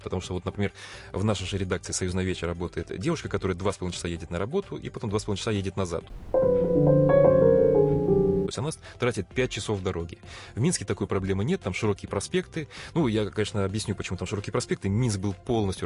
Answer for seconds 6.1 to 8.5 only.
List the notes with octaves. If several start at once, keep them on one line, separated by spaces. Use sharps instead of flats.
C5
F#2 B4
F3 B4
D3
C5
D3
D3 C#5
F#2 C5
F#2 A#4
F#2 A4
D3 G#4
F2
F#3 G4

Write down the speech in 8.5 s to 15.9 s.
есть она тратит пять часов дороги. В Минске такой проблемы нет, там широкие проспекты. Ну, я, конечно, объясню, почему там широкие проспекты. Минск был полностью